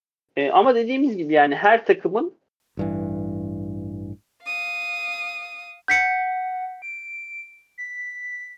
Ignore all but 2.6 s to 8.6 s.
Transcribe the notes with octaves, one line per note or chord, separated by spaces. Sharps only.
A1 G2 E3
F5 D#6
F#5 G6 B6 C#7
D7
B6